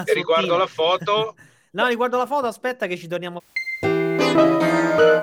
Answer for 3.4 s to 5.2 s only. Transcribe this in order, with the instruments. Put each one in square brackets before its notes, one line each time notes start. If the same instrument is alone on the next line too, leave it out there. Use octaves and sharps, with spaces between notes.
[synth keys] C7
[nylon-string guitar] E3 G4
[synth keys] C4 [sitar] D4 G#4 B4
[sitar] C#3 E5 [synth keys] E4 D#5
[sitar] E2 F3 D#4
[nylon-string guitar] A#4 [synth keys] D#5 E6 F#6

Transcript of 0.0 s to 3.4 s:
riguardo la foto... No, riguardo la foto, aspetta che ci torniamo